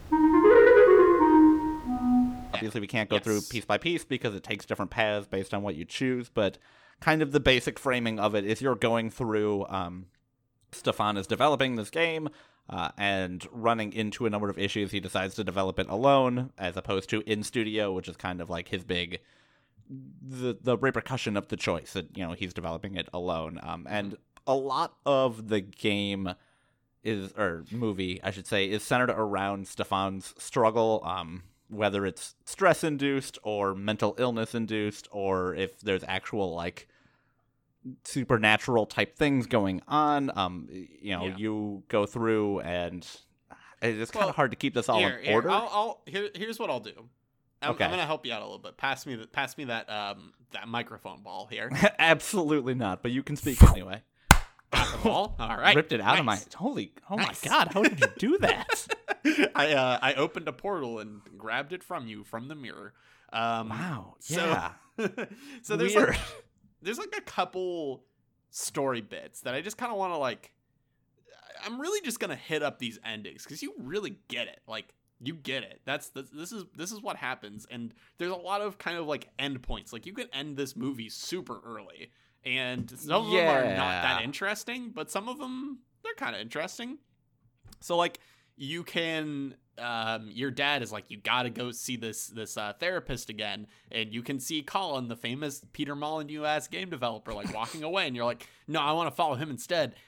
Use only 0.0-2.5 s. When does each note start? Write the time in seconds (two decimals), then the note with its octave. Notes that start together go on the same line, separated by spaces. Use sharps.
0.12 D#4
0.23 D#4
0.33 F4
0.44 G#4
0.51 B4
0.55 A#4
0.66 B4
0.76 G#4
0.87 F#4
0.98 F4
1.20 D#4
1.84 B3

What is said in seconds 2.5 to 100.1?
Obviously, we can't go through piece by piece because it takes different paths based on what you choose. But kind of the basic framing of it is you're going through. Um, Stefan is developing this game. Uh, and running into a number of issues, he decides to develop it alone as opposed to in studio, which is kind of like his big the the repercussion of the choice that you know he's developing it alone um and a lot of the game is or movie i should say is centered around stefan's struggle um whether it's stress induced or mental illness induced or if there's actual like supernatural type things going on um you know Yeah. you go through and it's kind Well, of hard to keep this all here, in here, order I'll, I'll here, here's what I'll do. I'm, Okay. I'm gonna help you out a little bit. Pass me the, pass me that um that microphone ball here. absolutely not but you can speak anyway Got the ball. All right. ripped it out of my holy oh Nice. my god how did you do that I uh, I opened a portal and grabbed it from you from the mirror. Um, wow So- yeah so there's Weird. like there's like a couple story bits that I just kind of want to like. I'm really just gonna hit up these endings because you really get it. Like you get it. That's this, this is this is what happens, and there's a lot of kind of like end points. Like you can end this movie super early, and some of them are not that interesting, but some of them they're kind of interesting. So like you can um your dad is like you got to go see this this uh, therapist again. And you can see Colin the famous Peter Molyneux ass game developer like walking away and you're like no I want to follow him instead.